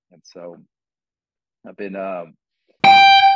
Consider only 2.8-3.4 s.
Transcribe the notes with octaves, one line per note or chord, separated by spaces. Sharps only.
G5